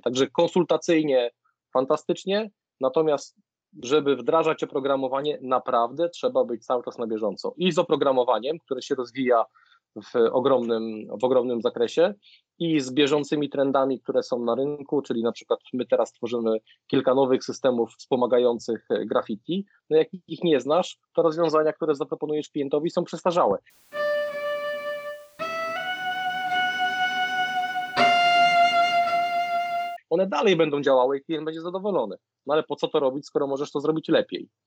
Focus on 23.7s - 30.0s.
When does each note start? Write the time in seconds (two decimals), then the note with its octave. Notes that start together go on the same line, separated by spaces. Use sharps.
23.93 D5
24.30 D5
25.40 E5
25.76 F#5
26.49 F#5
27.96 F5
29.05 F5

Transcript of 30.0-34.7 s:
One dalej będą działały i klient będzie zadowolony. No ale po co to robić, skoro możesz to zrobić lepiej?